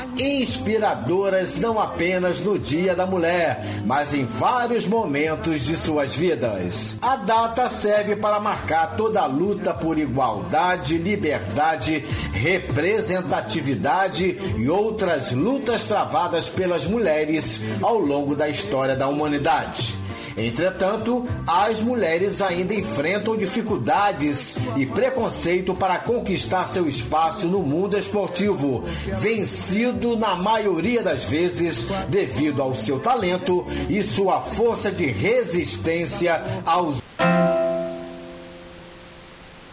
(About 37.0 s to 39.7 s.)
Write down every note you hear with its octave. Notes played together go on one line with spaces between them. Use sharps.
F3 C4 E4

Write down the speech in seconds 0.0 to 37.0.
inspiradoras não apenas no Dia da Mulher, mas em vários momentos de suas vidas. A data serve para marcar toda a luta por igualdade, liberdade, representatividade e outras lutas travadas pelas mulheres ao longo da história da humanidade. Entretanto, as mulheres ainda enfrentam dificuldades e preconceito para conquistar seu espaço no mundo esportivo, vencido na maioria das vezes devido ao seu talento e sua força de resistência aos